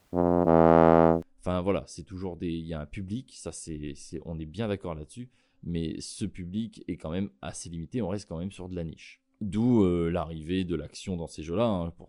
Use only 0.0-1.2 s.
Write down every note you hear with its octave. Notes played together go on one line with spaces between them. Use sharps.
F2
E2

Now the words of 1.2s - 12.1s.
Enfin voilà, c'est toujours des, il y a un public, ça c'est, on est bien d'accord là-dessus, mais ce public est quand même assez limité, on reste quand même sur de la niche. D'où euh, l'arrivée de l'action dans ces jeux-là, hein,